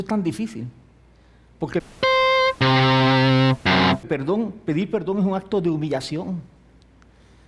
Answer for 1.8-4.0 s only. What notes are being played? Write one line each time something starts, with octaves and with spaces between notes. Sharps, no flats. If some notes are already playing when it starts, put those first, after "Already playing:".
C5
C3
F#2 C3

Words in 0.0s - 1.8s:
es tan difícil. Porque